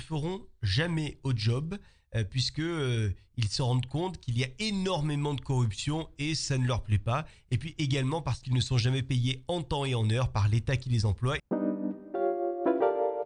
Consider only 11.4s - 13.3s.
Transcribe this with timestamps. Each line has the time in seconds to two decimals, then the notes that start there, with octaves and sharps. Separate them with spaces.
11.51 G3 B3 D4 D#4
12.14 F4 G4 C#5 F5
12.66 C#4 E4 F4 B4 F5
12.80 G4 A4 A#4 D5 F5 A5